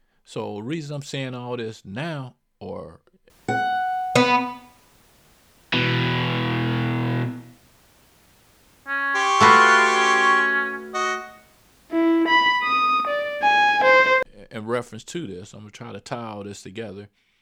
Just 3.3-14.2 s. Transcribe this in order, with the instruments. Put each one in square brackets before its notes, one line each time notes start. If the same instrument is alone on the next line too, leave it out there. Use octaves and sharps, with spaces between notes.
[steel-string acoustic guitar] F#5
[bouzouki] B3
[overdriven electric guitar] B2 E3
[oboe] C#4
[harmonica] G4 C6 C#6
[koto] A3 F#4 B4 [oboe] F4
[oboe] C#4
[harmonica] F#4 D#5
[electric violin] E4
B5
D#6
D5
G#5
C5